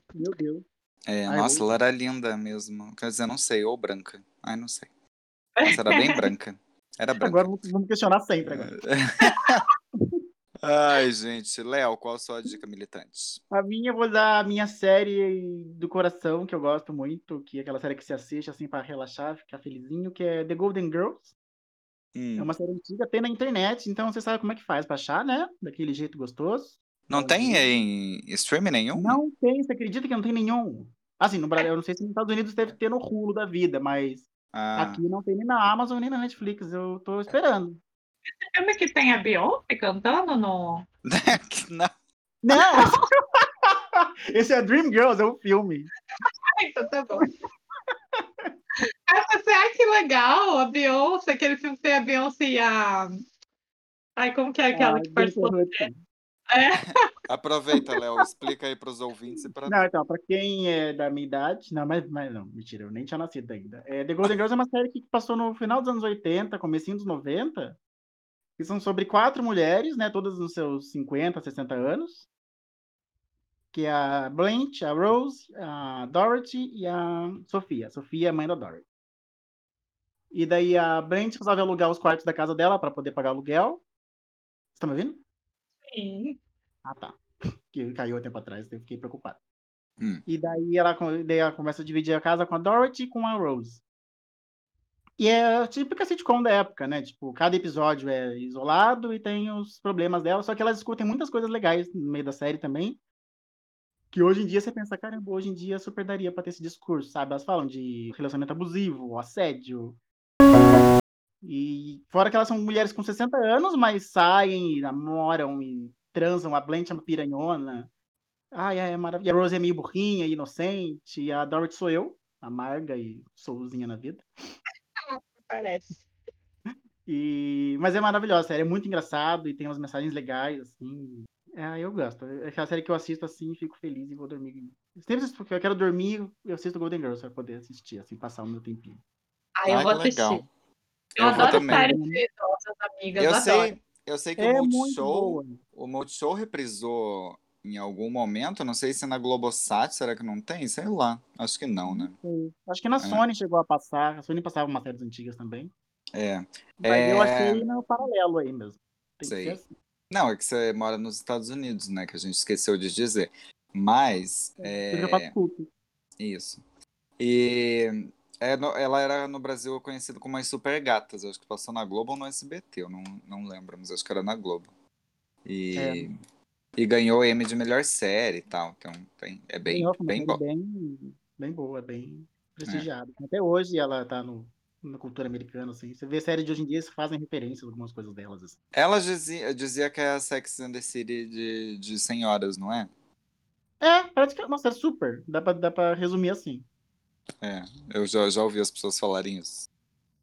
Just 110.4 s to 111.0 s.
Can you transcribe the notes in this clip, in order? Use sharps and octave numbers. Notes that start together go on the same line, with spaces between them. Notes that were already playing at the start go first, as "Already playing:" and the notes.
Already playing: C#4 C#5
B2
B2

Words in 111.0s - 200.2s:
E fora que elas são mulheres com 60 anos, mas saem, namoram e transam. A Blanche é uma piranhona. Ai, é maravilhoso. E a Rose é meio burrinha, inocente. E a Dorothy sou eu, amarga e souzinha na vida. Parece. E... Mas é maravilhosa, a série é muito engraçado e tem umas mensagens legais, assim. É, eu gosto. É aquela série que eu assisto assim, fico feliz e vou dormir. Sempre porque eu quero dormir, eu assisto Golden Girls pra poder assistir, assim, passar o meu tempinho. Ai, eu Ai, vou que legal. assistir. Eu, Eu adoro também. séries de idosas, amigas. Eu adoro. sei, eu sei que É o Multishow, o Multishow reprisou em algum momento, não sei se na Globosat, será que não tem? Sei lá, acho que não, né? Sim. Acho que na É. Sony chegou a passar. A Sony passava umas séries antigas também. É. Mas É, eu achei no paralelo aí mesmo. Tem que Sei. assim. Não, é que você mora nos Estados Unidos, né? Que a gente esqueceu de dizer. Mas. É... Culto. Isso. E é ela era no Brasil conhecida como as Super Gatas. Acho que passou na Globo ou no SBT, eu não, não lembro, mas acho que era na Globo. E, É. e ganhou Emmy de melhor série e tal. Então tem, é bem, Ganhou, bem bom. bem, bem boa, bem prestigiada. Até hoje ela tá no, na cultura americana, assim. Você vê séries de hoje em dia, eles fazem referência a algumas coisas delas, assim. Ela dizia, dizia que é a Sex and the City de, de senhoras, não é? É, parece que é super. Dá pra, dá pra resumir assim. É, eu já, já ouvi as pessoas falarem isso.